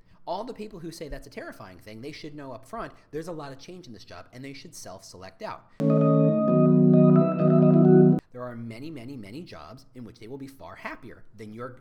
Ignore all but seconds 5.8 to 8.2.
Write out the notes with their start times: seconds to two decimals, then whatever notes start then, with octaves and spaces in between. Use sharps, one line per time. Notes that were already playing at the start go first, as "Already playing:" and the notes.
Already playing: D#3 A3 C#4
5.90 D#5
6.01 D#5
6.48 D#3 F#3 B3
6.94 D#5
7.16 E5
7.39 D#3 F#3 B3 D#5
7.50 E5
7.62 D#5
7.74 E4
7.85 F#4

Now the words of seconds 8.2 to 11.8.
There are many, many, many jobs in which they will be far happier than your